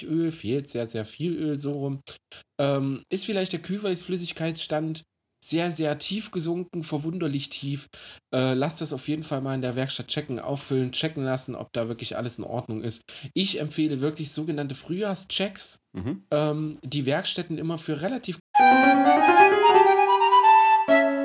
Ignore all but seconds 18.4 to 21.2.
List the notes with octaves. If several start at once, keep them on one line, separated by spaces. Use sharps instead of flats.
G#5
B3 G5
C4
C#4
C#4
D4 F#5
D#4 G#5
F4
G4 G#5
G#4
A#5
F#4
G4 A5
G5
G#5
B5
A#5
B5
A5
C#4 E5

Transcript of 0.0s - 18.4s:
Öl? Fehlt sehr, sehr viel Öl so rum? Ähm, ist vielleicht der Kühlweißflüssigkeitsstand sehr, sehr tief gesunken, verwunderlich tief. Äh, lasst das auf jeden Fall mal in der Werkstatt checken, auffüllen, checken lassen, ob da wirklich alles in Ordnung ist. Ich empfehle wirklich sogenannte Frühjahrschecks, mhm. ähm, die Werkstätten immer für relativ